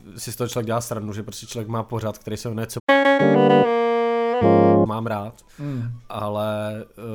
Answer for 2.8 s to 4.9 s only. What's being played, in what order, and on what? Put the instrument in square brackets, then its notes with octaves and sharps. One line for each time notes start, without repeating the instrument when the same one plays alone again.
[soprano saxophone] C#4
C#4
[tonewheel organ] D3 G3 A#3 [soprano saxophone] C#4
[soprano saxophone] B3
B3
A#3
B3
[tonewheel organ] G#2 F3 G#3 C#4 F4 [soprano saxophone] A#3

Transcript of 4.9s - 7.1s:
mám rád, mm. ale